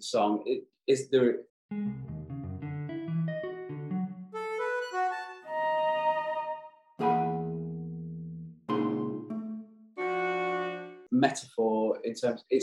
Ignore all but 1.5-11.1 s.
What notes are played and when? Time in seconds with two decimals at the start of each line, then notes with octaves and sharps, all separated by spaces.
1.71 G#3
1.86 C2
2.08 D#2
2.30 C#3
2.43 F#2
2.62 D3
2.89 E4
3.08 E3
3.28 D#5
3.43 F#4
3.69 D3
3.91 F#3
4.34 A4
4.59 B4
4.81 F#6
4.93 F#4
5.11 A5
5.47 D#5 A#5
6.99 E2 A#3 G#4 F#5 G#5 B5
8.69 C#2 A#2 C#3 D#4 G#4 C6
9.30 A3
9.98 F3 D4 F#4